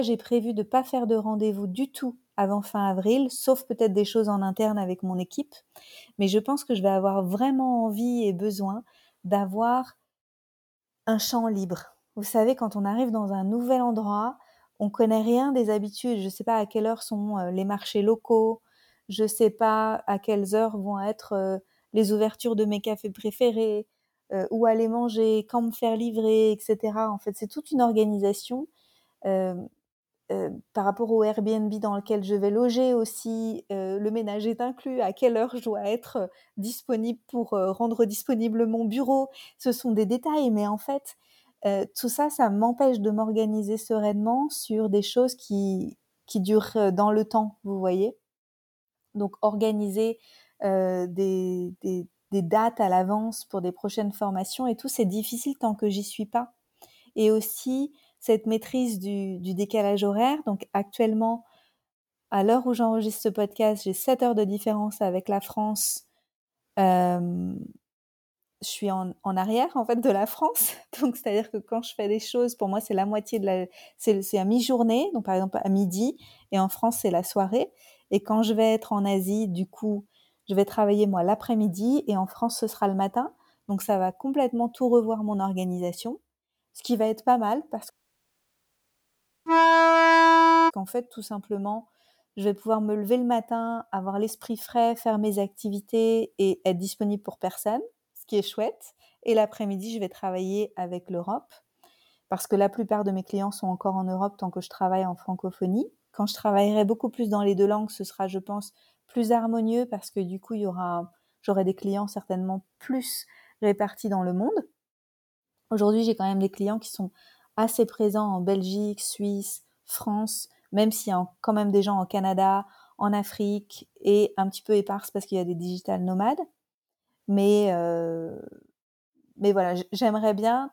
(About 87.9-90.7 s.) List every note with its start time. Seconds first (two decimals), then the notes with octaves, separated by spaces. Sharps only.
89.49 E4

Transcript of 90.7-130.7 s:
qu'en fait tout simplement, je vais pouvoir me lever le matin, avoir l'esprit frais, faire mes activités et être disponible pour personne, ce qui est chouette. Et l'après-midi, je vais travailler avec l'Europe parce que la plupart de mes clients sont encore en Europe tant que je travaille en francophonie. Quand je travaillerai beaucoup plus dans les deux langues, ce sera, je pense, plus harmonieux parce que du coup, il y aura, j'aurai des clients certainement plus répartis dans le monde. Aujourd'hui, j'ai quand même des clients qui sont assez présents en Belgique, Suisse, France, même s'il y a quand même des gens en Canada, en Afrique et un petit peu éparses parce qu'il y a des digital nomades. Mais euh, mais voilà, j'aimerais bien